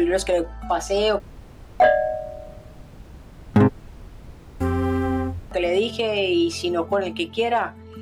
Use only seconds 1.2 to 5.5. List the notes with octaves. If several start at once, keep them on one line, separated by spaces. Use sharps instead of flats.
D5 D#5 F#5
G#2 C3
F2 C4 G4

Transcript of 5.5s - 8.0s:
que le dije y si no con el que quiera.